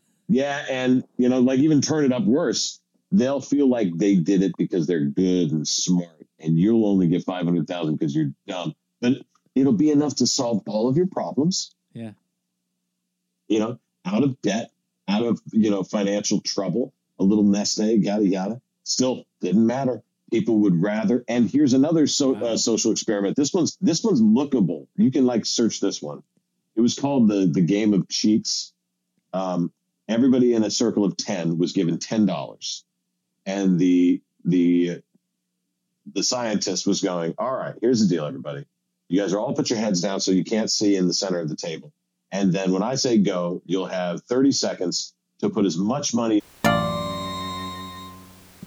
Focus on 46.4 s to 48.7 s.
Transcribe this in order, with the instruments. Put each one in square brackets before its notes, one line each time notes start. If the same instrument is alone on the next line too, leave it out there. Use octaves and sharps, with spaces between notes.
[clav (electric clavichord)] A1 F5 [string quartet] F#2 C6 A#6 [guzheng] D5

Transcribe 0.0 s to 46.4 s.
Yeah. And, you know, like even turn it up worse. They'll feel like they did it because they're good and smart, and you'll only get 500,000 because you're dumb. But it'll be enough to solve all of your problems yeah. you know, out of debt, out of, you know, financial trouble, a little nest egg, yada, yada. Still didn't matter. People would rather, and here's another so, uh, social experiment. This one's, this one's lookable. You can like search this one. It was called the, the game of cheats. Um, everybody in a circle of 10 was given $10 and the, the, the scientist was going, all right, here's the deal, everybody. You guys are all put your heads down so you can't see in the center of the table. And then when I say go, you'll have 30 seconds to put as much money